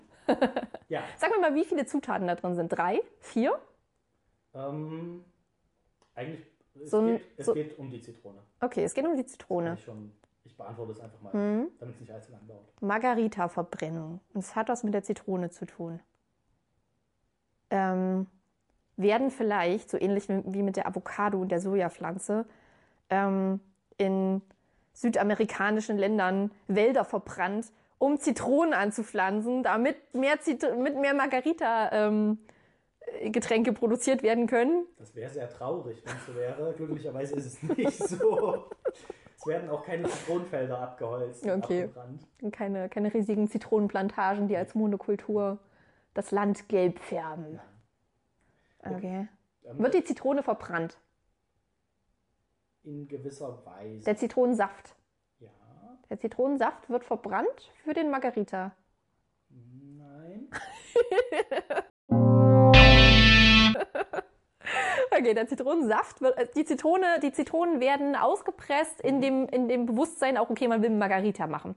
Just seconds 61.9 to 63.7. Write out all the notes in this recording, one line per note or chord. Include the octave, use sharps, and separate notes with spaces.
A#2 G3 C4
G1 A3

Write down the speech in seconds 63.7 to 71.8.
Okay, der Zitronensaft wird, äh, die Zitrone, die Zitronen werden ausgepresst in dem, in dem Bewusstsein auch, okay, man will Margarita machen.